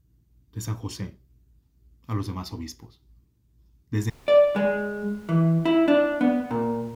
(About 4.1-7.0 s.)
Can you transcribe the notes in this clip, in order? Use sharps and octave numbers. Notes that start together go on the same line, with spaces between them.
D5
G#3
E3
E4
D4
B3
A#2